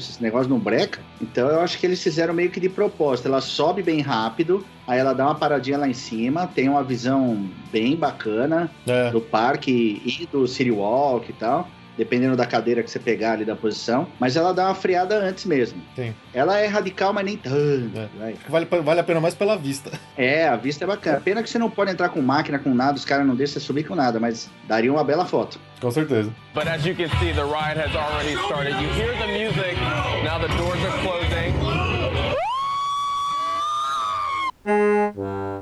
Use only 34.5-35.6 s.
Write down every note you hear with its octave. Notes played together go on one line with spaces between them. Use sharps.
G#3
G2